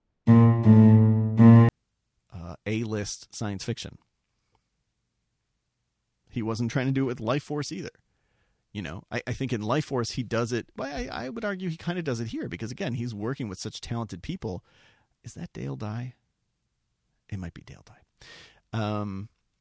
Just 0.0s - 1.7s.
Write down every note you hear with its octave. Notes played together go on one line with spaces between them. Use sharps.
A#2
A2
A#2